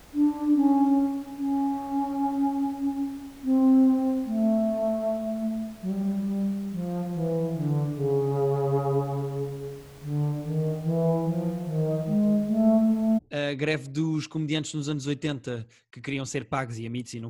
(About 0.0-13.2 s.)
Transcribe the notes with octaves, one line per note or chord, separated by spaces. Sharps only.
D4
C#4
C#4
C4
A3
F#3
G3
F3
E3
D3
C#3
D3
D#3
E3
F3
D#3
G#3
A3
A3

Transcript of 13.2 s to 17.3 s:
a greve dos comediantes nos anos 80 que queriam ser pagos e a Mitzi não